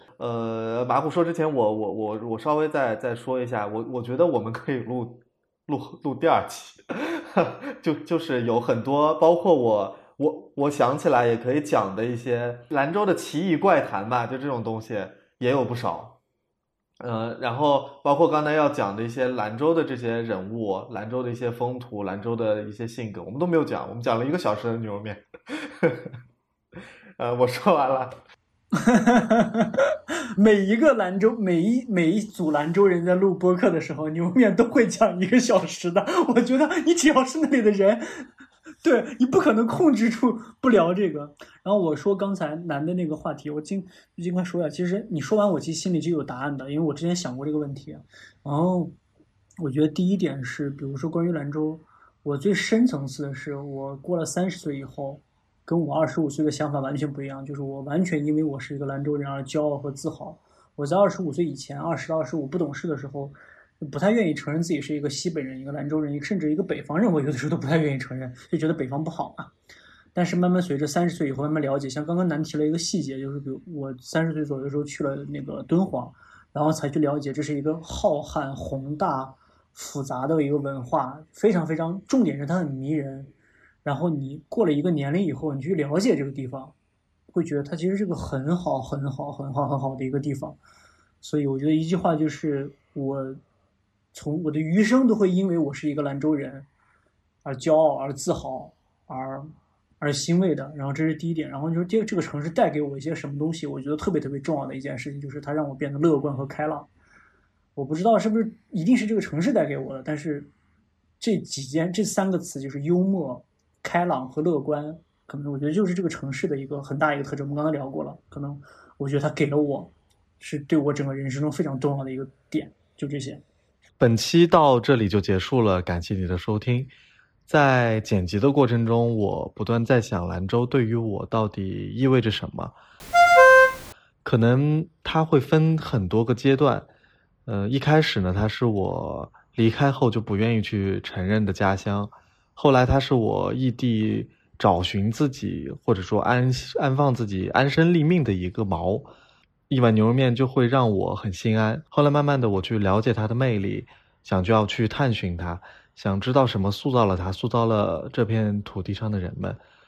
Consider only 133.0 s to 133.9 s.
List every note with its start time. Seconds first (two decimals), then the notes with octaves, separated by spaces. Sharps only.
133.14 F5
133.26 F5
133.37 C5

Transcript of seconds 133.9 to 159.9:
可能它会分很多个阶段。呃，一开始呢，它是我离开后就不愿意去承认的家乡。后来，它是我异地。找寻自己，或者说安安放自己安身立命的一个锚，一碗牛肉面就会让我很心安。后来慢慢的，我去了解它的魅力，想就要去探寻它，想知道什么塑造了它，塑造了这片土地上的人们，